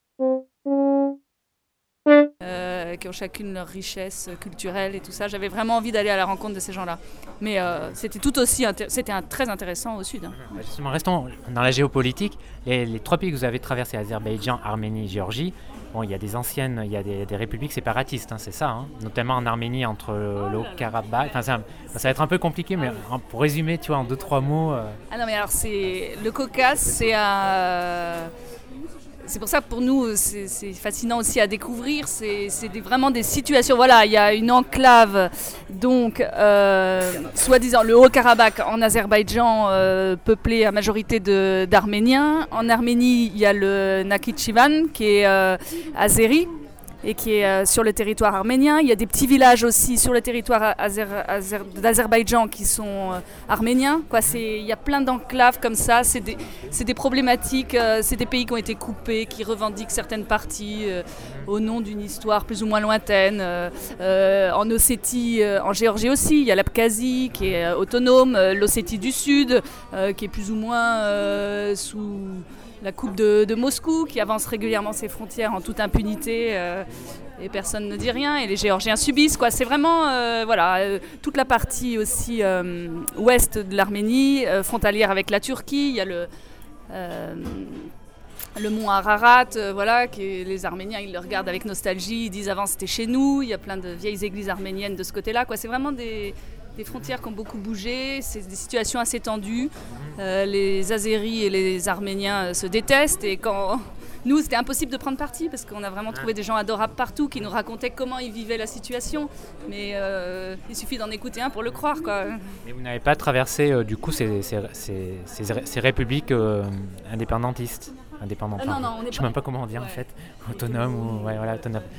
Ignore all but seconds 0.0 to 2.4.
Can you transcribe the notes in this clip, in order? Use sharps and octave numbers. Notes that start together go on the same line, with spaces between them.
C4
C#4
D4